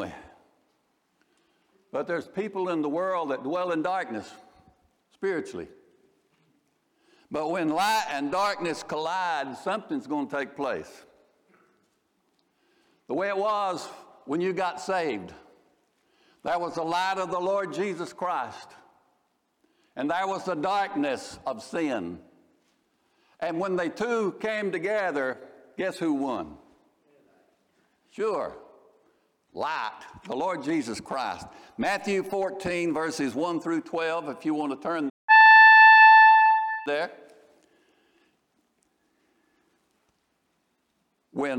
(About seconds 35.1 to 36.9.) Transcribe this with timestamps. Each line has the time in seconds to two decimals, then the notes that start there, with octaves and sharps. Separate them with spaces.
35.30 A5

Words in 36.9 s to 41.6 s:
there. When